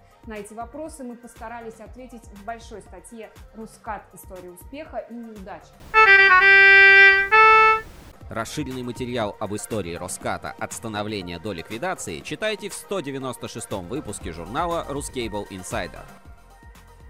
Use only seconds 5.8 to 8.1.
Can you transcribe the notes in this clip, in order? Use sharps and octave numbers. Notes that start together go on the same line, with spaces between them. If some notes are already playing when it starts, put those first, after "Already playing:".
A4
G4
G4
F#4
G4
A4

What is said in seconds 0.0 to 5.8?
На эти вопросы мы постарались ответить в большой статье «Рускат. История успеха и неудач».